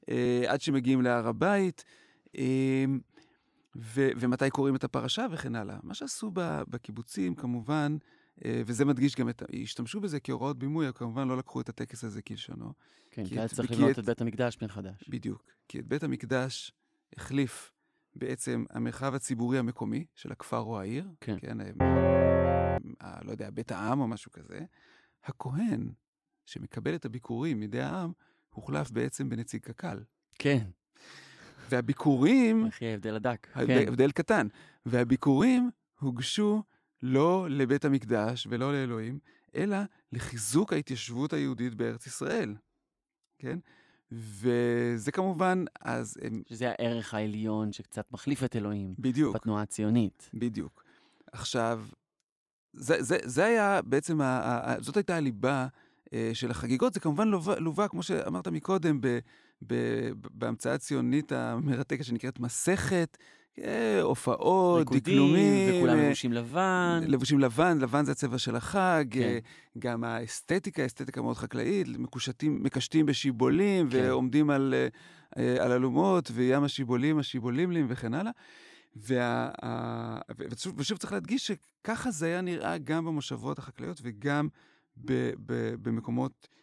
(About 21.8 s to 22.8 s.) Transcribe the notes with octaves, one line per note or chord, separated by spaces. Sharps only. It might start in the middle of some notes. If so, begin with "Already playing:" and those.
Already playing: F2 C3 F3 C4 C5
C#5
C#5
D#5
F5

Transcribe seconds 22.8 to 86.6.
ה, לא יודע, בית העם או משהו כזה. הכהן שמקבל את הביקורים מידי העם, הוחלף בעצם בנציג קק"ל. כן. והביקורים... איך יהיה הבדל הדק. כן. הבדל קטן. והביקורים הוגשו לא לבית המקדש ולא לאלוהים, אלא לחיזוק ההתיישבות היהודית בארץ ישראל. כן? וזה כמובן, אז... שזה הערך העליון שקצת מחליף את אלוהים. בדיוק. בתנועה הציונית. בדיוק. עכשיו, זה, זה, זה היה בעצם, ה, ה, זאת הייתה הליבה אה, של החגיגות. זה כמובן לווה, לווה כמו שאמרת מקודם, ב, ב, בהמצאה הציונית המרתקת שנקראת מסכת, הופעות, דקלומים. וכולם אה, לבושים לבן. לבושים לבן, לבן זה הצבע של החג. כן. גם האסתטיקה, אסתטיקה מאוד חקלאית, מקושטים, מקשטים בשיבולים, כן. ועומדים על, על אלומות, וים השיבולים, השיבולימלים וכן הלאה. וה, ושוב, ושוב צריך להדגיש שככה זה היה נראה גם במושבות החקלאיות וגם ב, ב, במקומות